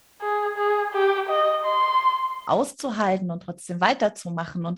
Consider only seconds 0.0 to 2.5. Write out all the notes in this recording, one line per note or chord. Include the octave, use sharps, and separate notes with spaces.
G#4
G#4
G4
D#5
C6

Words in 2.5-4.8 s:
auszuhalten und trotzdem weiterzumachen. Und